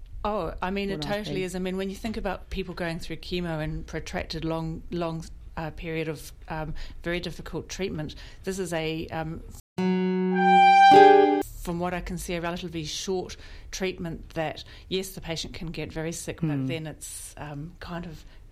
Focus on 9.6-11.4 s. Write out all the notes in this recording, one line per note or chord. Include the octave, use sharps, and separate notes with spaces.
F#3
G5
D4 G4 G#4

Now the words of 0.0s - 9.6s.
Oh, I mean, it totally is. I mean, when you think about people going through chemo and protracted long, long uh, period of um, very difficult treatment, this is a, um,